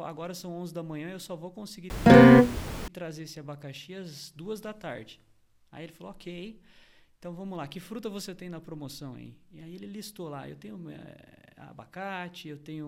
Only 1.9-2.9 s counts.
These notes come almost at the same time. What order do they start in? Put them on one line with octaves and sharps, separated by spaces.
A#3 C3 B3